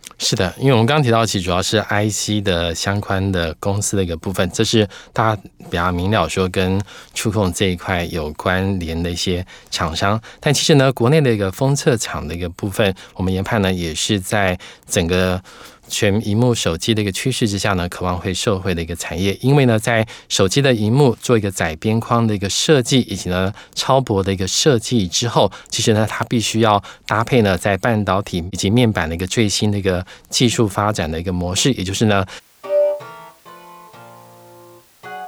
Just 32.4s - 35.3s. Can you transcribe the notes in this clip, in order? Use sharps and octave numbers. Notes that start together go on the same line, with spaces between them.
D4 D#4 G4 D5
D#3 E3 A3 A#4
F3 A3 B4
A#2 F3
F#3 G#4 F#5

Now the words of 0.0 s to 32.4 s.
是的，因为我们刚刚提到，其实主要是 IC 的相关的公司的一个部分，这是大家比较明了说跟 触控这一块有关联的一些厂商。但其实呢，国内的一个封测厂的一个部分，我们研判呢，也是在整个。全荧幕手机的一个趋势之下呢，渴望会受惠的一个产业，因为呢，在手机的荧幕做一个窄边框的一个设计，以及呢超薄的一个设计之后，其实呢，它必须要搭配呢在半导体以及面板的一个最新的一个技术发展的一个模式，也就是呢